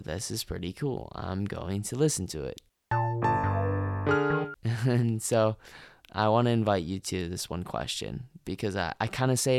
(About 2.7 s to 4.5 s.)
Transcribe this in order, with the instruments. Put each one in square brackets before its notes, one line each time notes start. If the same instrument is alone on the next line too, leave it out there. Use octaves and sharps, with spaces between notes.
[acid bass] A#2 [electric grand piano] A5
[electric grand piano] G1 A5
[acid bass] G2
[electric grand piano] D3 G#4 F6
[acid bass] D#3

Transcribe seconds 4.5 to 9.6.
and so I want to invite you to this one question because I, I kind of say